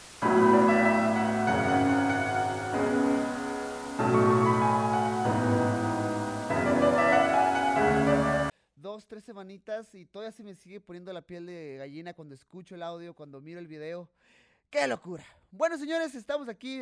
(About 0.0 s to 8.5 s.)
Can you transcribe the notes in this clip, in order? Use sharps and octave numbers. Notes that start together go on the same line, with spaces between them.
A1 A2 F#3 B3 B5
B5
D5
E5
E5
F#5
G#1 F#2 C#3 F#5
F#5
F#5
F#5
C#2 C#3 G#3 B3
B1 A2 F#3 A3 A5
C#6
C#6
B5
G#5
F#5
A1 G#2 E3 B3
F#2 C#3 E3 B3 E5
D5
D5
E5
E5
F#5
G#5
F#5
D2 C#3 G#3 E5
D5